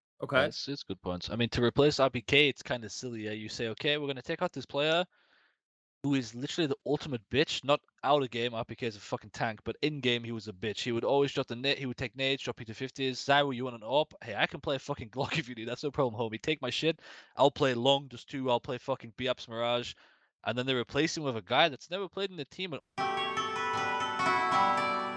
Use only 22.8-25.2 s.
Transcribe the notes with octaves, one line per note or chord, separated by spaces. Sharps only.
B2 A3 G4
C#5
A4
B4
B2 G3 B4
A4
F#4
E4
B2 G3 E4
D5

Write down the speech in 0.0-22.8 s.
okay. It's, it's good points. I mean, to replace RPK, it's kind of silly. Yeah? You say, okay, we're going to take out this player who is literally the ultimate bitch. Not out of game, RPK is a fucking tank, but in game, he was a bitch. He would always drop the net, he would take nades, drop P250s. Zyro, you want an op? Hey, I can play a fucking Glock if you need. That's no problem, homie. Take my shit. I'll play long, just two. I'll play fucking Biaps Mirage. And then they replace him with a guy that's never played in the team and